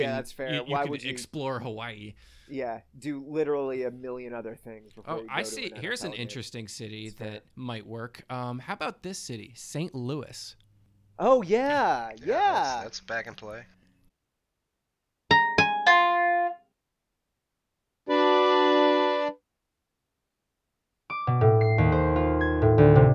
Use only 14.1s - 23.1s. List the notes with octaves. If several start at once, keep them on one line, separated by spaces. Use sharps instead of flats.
A#5
G#5
F4
D4 F#4 B4 D5
D6
B2
A2
C7
D#2
C5
F4
G#6
A2
D2
C3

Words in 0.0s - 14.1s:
yeah, can that's fair. you, you Why can would you- explore Hawaii. Yeah, do literally a million other things. Before Oh, you go I to see. an Here's an game. interesting city It's fair. that might work. Um, how about this city, St. Louis? Oh yeah, yeah. That's, that's back in play.